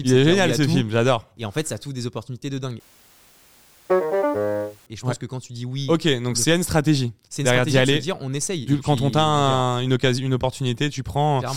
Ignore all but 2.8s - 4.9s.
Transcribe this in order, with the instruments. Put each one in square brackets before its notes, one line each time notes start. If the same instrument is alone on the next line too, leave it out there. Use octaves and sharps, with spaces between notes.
[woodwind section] F#3
D#3
G3
D4
G#2